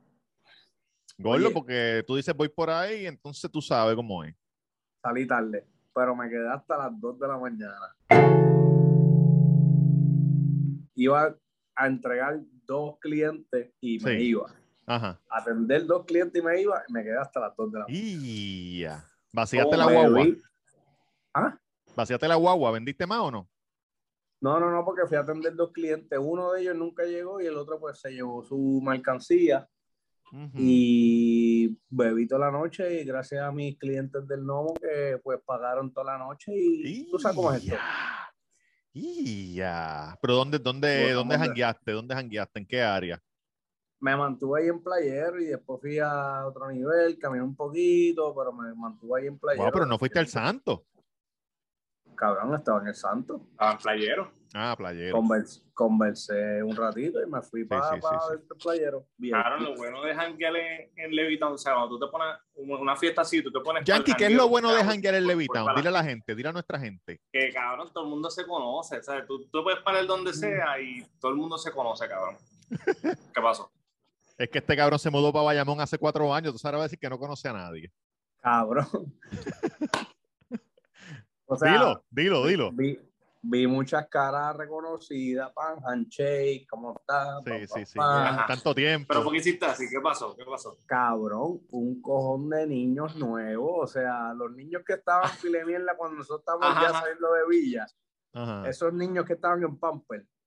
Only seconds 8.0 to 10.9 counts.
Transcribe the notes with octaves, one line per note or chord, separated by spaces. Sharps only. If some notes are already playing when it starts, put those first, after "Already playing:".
C#3 E3 G#3 F#4 A4 F5